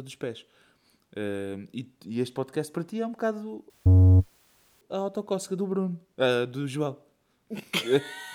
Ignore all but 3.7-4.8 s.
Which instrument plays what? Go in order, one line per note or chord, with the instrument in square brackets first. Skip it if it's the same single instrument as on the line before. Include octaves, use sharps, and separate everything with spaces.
[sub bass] F#2